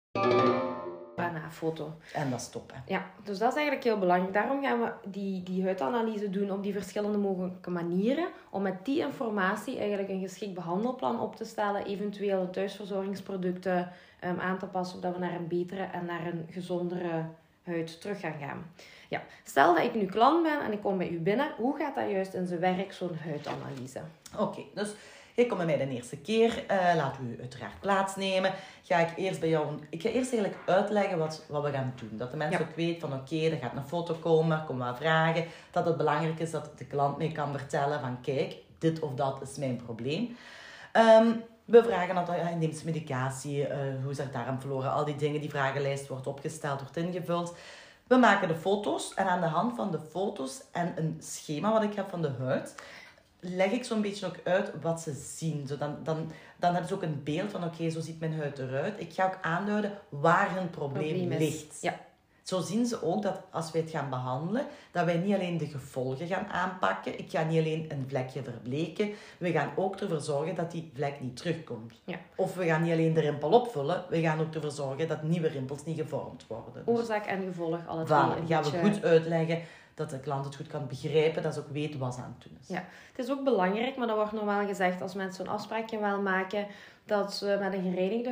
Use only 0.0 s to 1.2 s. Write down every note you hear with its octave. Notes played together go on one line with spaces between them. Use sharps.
G3
B2
G3
C3
F2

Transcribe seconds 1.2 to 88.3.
en na-foto. En dat is top. Hè? Ja, dus dat is eigenlijk heel belangrijk. Daarom gaan we die, die huidanalyse doen op die verschillende mogelijke manieren. Om met die informatie eigenlijk een geschikt behandelplan op te stellen. Eventueel de thuisverzorgingsproducten um, aan te passen. Zodat we naar een betere en naar een gezondere huid terug gaan gaan. Ja, stel dat ik nu klant ben en ik kom bij u binnen. Hoe gaat dat juist in zijn werk, zo'n huidanalyse? Oké, dus je komt bij mij de eerste keer. Uh, laat u uiteraard plaatsnemen. Ga ik eerst bij jou... Ik ga eerst eigenlijk uitleggen wat, wat we gaan doen. Dat de mensen ook weten van oké, er gaat een foto komen. Komen wat vragen. Dat het belangrijk is dat de klant mee kan vertellen van kijk, dit of dat is mijn probleem. Um, we vragen dat hij neemt medicatie, uh, hoe is er darmflora, al die dingen. Die vragenlijst wordt opgesteld, wordt ingevuld. We maken de foto's en aan de hand van de foto's en een schema wat ik heb van de huid, leg ik zo'n beetje ook uit wat ze zien. Zo dan, dan, dan hebben ze ook een beeld van, oké, zo ziet mijn huid eruit. Ik ga ook aanduiden waar hun probleem, ligt. Ja. Zo zien ze ook dat als wij het gaan behandelen, dat wij niet alleen de gevolgen gaan aanpakken. Ik ga niet alleen een vlekje verbleken. We gaan ook ervoor zorgen dat die vlek niet terugkomt. Ja. Of we gaan niet alleen de rimpel opvullen. We gaan ook ervoor zorgen dat nieuwe rimpels niet gevormd worden. Oorzaak en gevolg, alle twee. Voilà, gaan we goed uitleggen dat de klant het goed kan begrijpen, dat ze ook weten wat ze aan het doen is. Ja, het is ook belangrijk, maar dat wordt normaal gezegd als mensen zo'n afspraakje wel maken, dat ze met een gereinigde